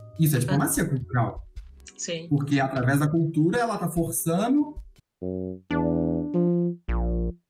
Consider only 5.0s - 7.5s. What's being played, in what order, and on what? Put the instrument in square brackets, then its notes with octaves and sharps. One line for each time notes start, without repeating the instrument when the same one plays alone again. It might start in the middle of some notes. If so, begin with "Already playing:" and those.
[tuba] F#2
[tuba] E2 [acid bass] D4
[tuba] F3
[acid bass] A#1 [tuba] F3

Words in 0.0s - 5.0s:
Isso é diplomacia cultural. Sim. Porque através da cultura ela está forçando